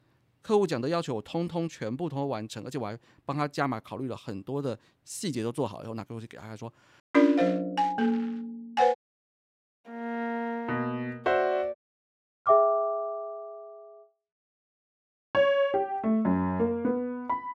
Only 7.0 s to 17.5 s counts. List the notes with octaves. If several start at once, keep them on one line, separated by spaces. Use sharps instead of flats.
C#4 D4 F4 A#4 D5
F#3 A#4 C5 F5
G#5
A#3 A4
B4 C5 F#5 G#5
A#3
B2
F#4 C5 D5 E5
G#4 E5 G5 D6 F6
C#5
G4
A3
F#2
A#3
B3
B5